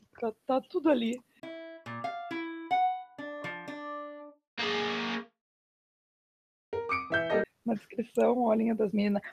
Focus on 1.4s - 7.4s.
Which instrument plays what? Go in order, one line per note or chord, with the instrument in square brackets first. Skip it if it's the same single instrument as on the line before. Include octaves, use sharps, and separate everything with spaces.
[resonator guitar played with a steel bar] E4
A#2
F5
E4
F#5
D4
F3
D4
[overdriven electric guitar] A#3 G#4
[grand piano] A#4
D6 D#6 C#7 D7
E3 E5 G6
G3 A#3 G4 A4 D#5 A#6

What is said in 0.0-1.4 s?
Tá, tá, tudo ali